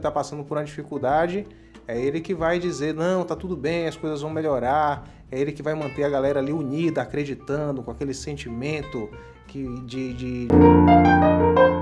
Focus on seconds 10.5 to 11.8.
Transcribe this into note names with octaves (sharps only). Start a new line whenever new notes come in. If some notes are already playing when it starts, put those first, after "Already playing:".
Already playing: F2 D3 F3 A#3
A#4
F5
G5
D#5
A#4
C5